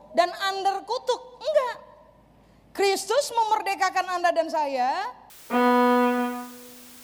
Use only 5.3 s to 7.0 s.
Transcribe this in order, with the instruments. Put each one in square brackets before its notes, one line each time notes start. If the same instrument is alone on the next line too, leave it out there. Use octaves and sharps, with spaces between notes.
[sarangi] B3